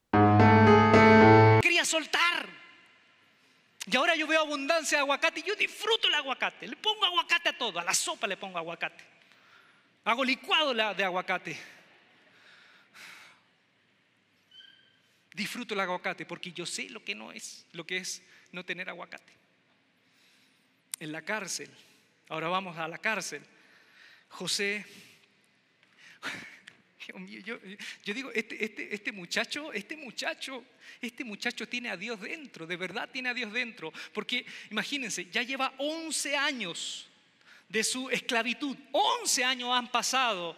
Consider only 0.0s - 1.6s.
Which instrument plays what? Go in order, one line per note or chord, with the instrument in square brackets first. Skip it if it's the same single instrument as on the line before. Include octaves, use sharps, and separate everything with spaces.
[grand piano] G#2
A3
G#4
A3
A2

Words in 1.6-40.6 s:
quería soltar. Y ahora yo veo abundancia de aguacate y yo disfruto el aguacate. Le pongo aguacate a todo, a la sopa le pongo aguacate. Hago licuado de aguacate. Disfruto el aguacate porque yo sé lo que no es, lo que es no tener aguacate. En la cárcel, ahora vamos a la cárcel. José, yo, yo digo, este, este, este muchacho, este muchacho, este muchacho tiene a Dios dentro, de verdad tiene a Dios dentro. Porque imagínense, ya lleva 11 años de su esclavitud. 11 años han pasado